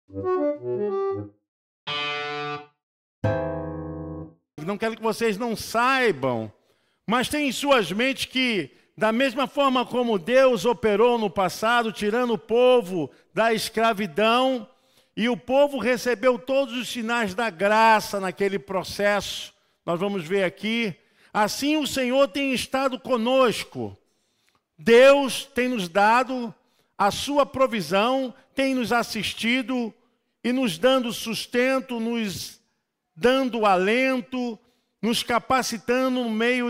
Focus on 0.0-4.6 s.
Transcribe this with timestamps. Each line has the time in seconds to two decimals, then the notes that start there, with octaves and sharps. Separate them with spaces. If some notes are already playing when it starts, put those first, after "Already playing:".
0.11 G2
0.23 F#4
0.37 D4
0.58 B2
0.75 G#3
0.88 G4
1.12 G#2
1.88 D3
3.24 E2 D#3 C5 E5 G5 G#5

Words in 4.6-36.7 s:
não quero que vocês não saibam, mas tem em suas mentes que, da mesma forma como Deus operou no passado, tirando o povo da escravidão, e o povo recebeu todos os sinais da graça naquele processo, nós vamos ver aqui, assim o Senhor tem estado conosco. Deus tem nos dado a sua provisão, tem nos assistido e nos dando sustento, nos dando alento, nos capacitando no meio